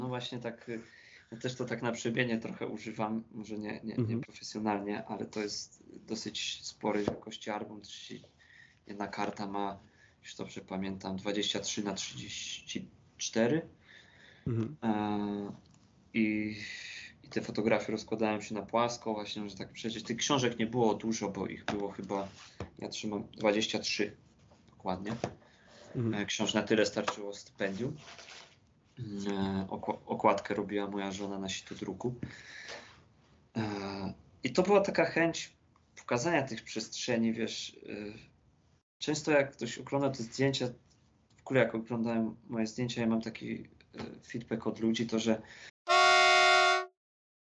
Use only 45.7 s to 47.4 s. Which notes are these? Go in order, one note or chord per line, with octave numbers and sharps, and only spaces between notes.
F#4 D#5 F5